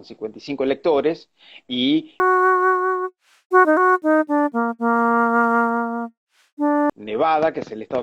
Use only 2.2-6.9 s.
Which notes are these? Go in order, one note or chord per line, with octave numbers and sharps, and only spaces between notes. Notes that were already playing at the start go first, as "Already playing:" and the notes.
Already playing: F#4
F#4
D#4
F#4
D#4
D4
A#3
A#3
D4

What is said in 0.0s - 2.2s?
55 electores, y